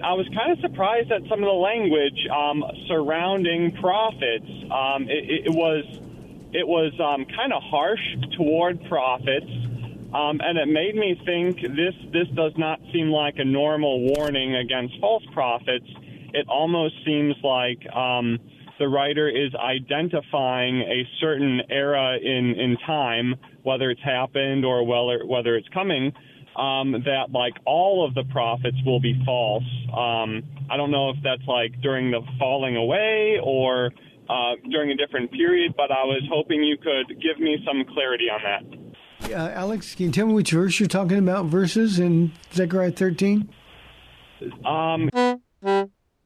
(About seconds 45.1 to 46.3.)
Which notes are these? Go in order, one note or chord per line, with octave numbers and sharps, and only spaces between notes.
B3
G3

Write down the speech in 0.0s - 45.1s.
I was kind of surprised at some of the language um, surrounding prophets. Um, it, it, was it was um, kind of harsh toward prophets, um, and it made me think this this does not seem like a normal warning against false prophets. It almost seems like um, the writer is identifying a certain era in in time, whether it's happened or whether whether it's coming um, that like all of the prophets will be false. Um, I don't know if that's like during the falling away or uh, during a different period, but I was hoping you could give me some clarity on that. Uh, Alex, can you tell me which verse you're talking about? Verses in Zechariah 13? Um,